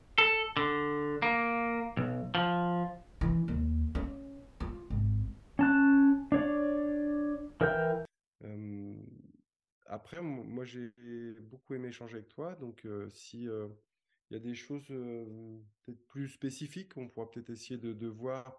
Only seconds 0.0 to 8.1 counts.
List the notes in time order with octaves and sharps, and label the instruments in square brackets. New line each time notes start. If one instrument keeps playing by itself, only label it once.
[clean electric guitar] A4
D3
A#3
B1
F3
[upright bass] E3
D#2
C#4
F4
G#1
[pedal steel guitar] C#4 A5 F#6
D4 C#5 D5
E3 A#4 E5 G5 G6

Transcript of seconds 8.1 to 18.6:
Euh, après, moi, j'ai beaucoup aimé échanger avec toi. Donc, si il y a des choses euh, peut-être plus spécifiques qu'on pourra peut-être essayer de, voir